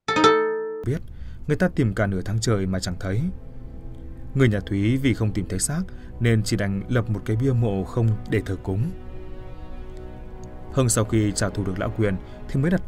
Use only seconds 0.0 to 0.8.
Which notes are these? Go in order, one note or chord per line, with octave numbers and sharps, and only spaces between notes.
A4
D#4
A4